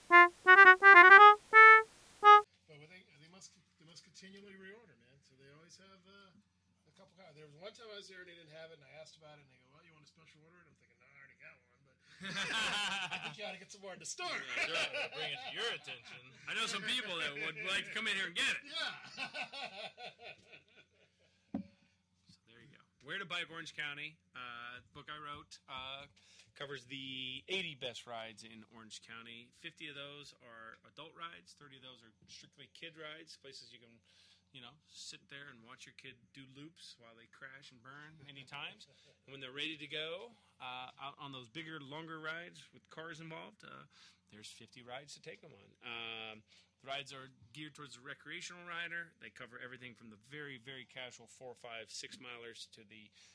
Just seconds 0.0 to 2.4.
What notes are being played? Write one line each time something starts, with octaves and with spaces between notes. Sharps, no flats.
F4
F#4
G4
F#4
G4
F4
F#4
G4
G#4
A4
G#4